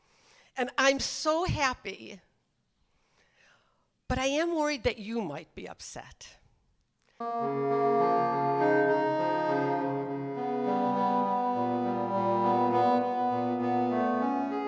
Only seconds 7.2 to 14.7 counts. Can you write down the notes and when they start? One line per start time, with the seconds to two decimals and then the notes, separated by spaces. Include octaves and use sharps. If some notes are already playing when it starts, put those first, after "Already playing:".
Already playing: A#3
7.41 C#3
7.70 A#3
7.99 F3
8.29 C#3
8.59 D#4
8.88 D#4
9.18 F3
9.48 C#3
9.77 C#3
10.07 C#3
10.36 B3
10.66 G3
10.95 B3
11.25 B3
11.54 A#2
11.84 G3
12.14 A#2
12.43 B3
12.72 B3
13.02 B3
13.31 A#2
13.61 B3
13.91 A3
14.20 C#4
14.50 G#4